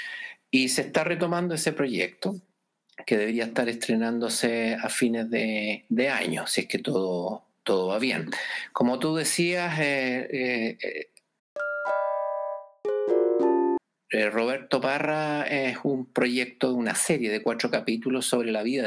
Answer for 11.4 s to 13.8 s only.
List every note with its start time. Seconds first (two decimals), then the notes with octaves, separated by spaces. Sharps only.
11.56 D5 F6
11.85 D5 D#5 G5 B5
12.85 G#4 C5
13.08 F4 F#4 A#4 D5
13.40 C#4 F4 G4 A5